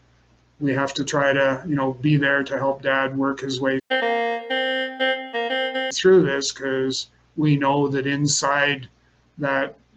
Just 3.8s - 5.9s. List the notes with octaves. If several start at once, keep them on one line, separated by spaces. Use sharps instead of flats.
C4
A#3
C4
C4
A#3
C4
C4